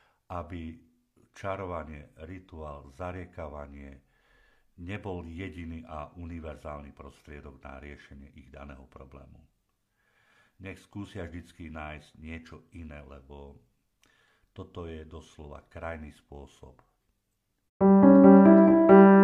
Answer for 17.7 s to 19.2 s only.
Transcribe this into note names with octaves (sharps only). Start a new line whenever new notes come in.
G3
C#4
G3
E4
E4
G3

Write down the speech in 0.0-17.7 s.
aby čarovanie, rituál, zariekavanie nebol jediný a univerzálny prostriedok na riešenie ich daného problému nech skúsia vždy nájsť niečo iné, lebo Toto je doslova krajný spôsob.